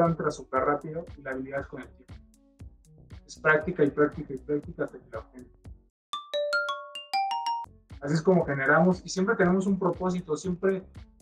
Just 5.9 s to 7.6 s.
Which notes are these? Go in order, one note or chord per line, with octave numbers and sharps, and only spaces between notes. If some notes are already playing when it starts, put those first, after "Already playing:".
D6
D5
F6
C#6
F7
G5
A#5
A#5